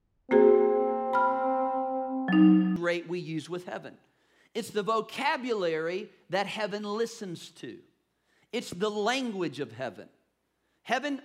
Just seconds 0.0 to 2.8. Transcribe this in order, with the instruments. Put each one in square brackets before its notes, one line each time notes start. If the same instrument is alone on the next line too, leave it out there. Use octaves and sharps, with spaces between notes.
[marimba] A#3 F#4 G#4 [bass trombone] C4
[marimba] B5 F6
F#3 D#4